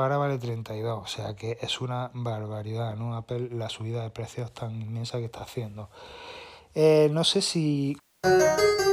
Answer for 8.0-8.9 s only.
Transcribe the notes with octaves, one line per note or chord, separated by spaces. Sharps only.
F#3
D#4
G#4
G4